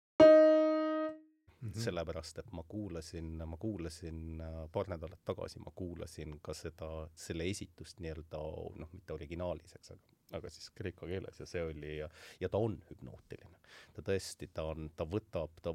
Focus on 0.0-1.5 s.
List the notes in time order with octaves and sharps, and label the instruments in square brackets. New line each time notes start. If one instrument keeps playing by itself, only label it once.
[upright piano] D#4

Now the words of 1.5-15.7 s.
mm, -hmm. sellepärast et ma kuulasin, ma kuulasin uh, paar nädalat tagasi, ma kuulasin ka seda, selle esitust nii-öelda noh, mitte originaalis, eks, aga aga siis kreeka keeles ja see oli ja, ja ta on hüpnootiline. ta tõesti, ta on, ta võtab, ta